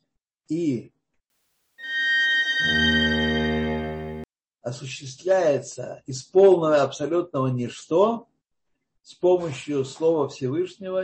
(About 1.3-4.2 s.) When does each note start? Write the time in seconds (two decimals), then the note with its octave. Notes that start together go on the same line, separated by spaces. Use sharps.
1.85 G6 A#6
2.63 D#2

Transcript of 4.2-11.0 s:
осуществляется из полного абсолютного ничто с помощью Слова Всевышнего